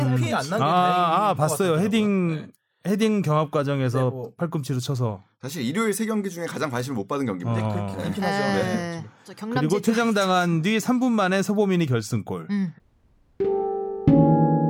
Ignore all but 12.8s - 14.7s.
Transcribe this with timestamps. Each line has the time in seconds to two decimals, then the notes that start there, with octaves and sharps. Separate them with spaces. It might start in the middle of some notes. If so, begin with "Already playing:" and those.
13.40 G4 A4
14.08 D#3 E3 A#3 C#4 D4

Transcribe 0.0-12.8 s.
음. 피해 안난게 아, 아, 것 봤어요. 같더라고요. 헤딩 네. 헤딩 경합 과정에서 네, 뭐. 팔꿈치로 쳐서 사실 일요일 세 경기 중에 가장 관심을 못 받은 경기입니다. 어. 그렇긴 그렇긴 하죠. 네. 네. 저 그리고. 퇴장당한 뒤 3분 만에 서보민이 결승골. 음.